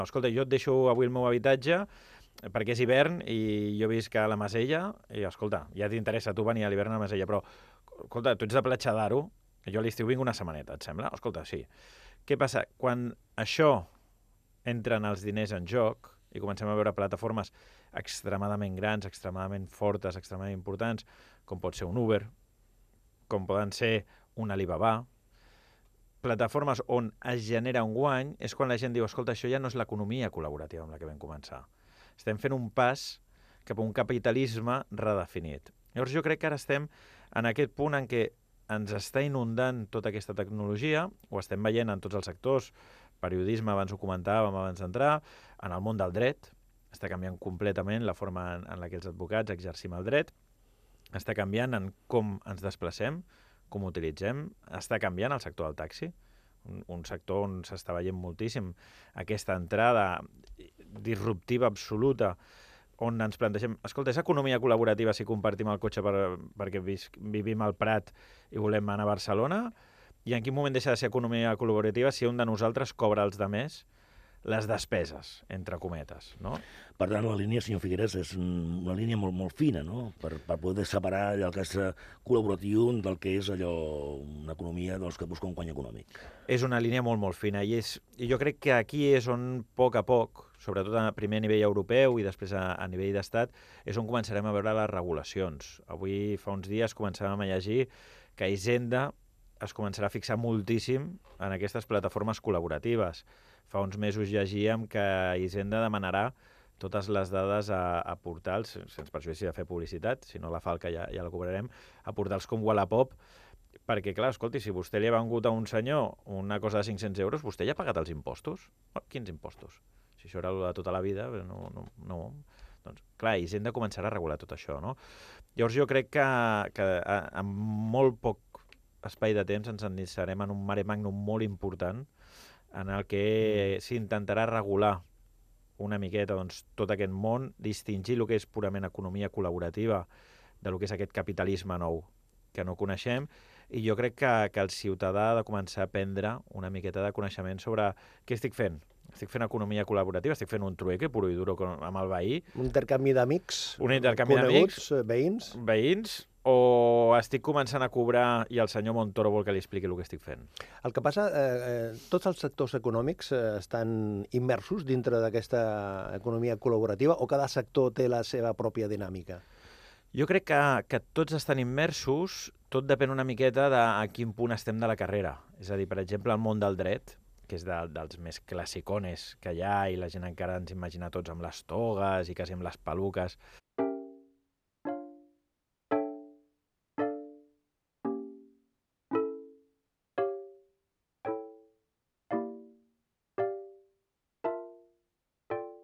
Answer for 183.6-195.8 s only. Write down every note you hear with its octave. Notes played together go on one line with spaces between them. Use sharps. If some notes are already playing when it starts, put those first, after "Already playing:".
C#4 G4 A#4 E5 G5
D4 F4 C#5 F5
D4 A4 C#5 E5 G5
D4 A4 D5 F5
A#3 C#4 G4
C#4 E4 A4
G4 C#5 F5
E4 A4 C#5 G5
A#3 E4 G4 D5 F5
G4 D5 F5
F4 A#4 E5 A5
F4 A4 D5 G5